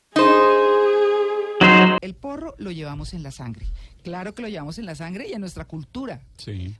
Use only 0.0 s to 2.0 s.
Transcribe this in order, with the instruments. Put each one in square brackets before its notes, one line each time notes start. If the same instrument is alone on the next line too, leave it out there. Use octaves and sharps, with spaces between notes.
[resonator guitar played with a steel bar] D#4 C5 [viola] G#4
[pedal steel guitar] F#3 D#4 C5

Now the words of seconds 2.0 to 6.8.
El porro lo llevamos en la sangre. Claro que lo llevamos en la sangre y en nuestra cultura. Sí.